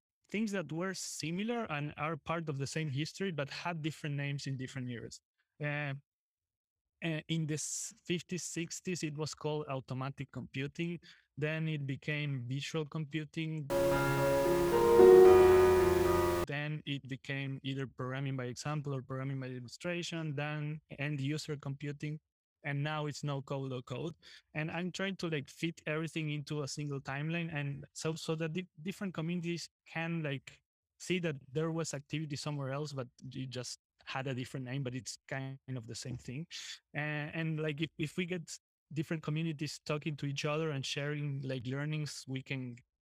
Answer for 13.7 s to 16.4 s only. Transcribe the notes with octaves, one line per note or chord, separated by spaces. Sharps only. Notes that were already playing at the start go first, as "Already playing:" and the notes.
Already playing: C#3 F3 C#4
C#3
C#4
F3
G#3 A#4
F3 F#4
F2
F2
F3
F2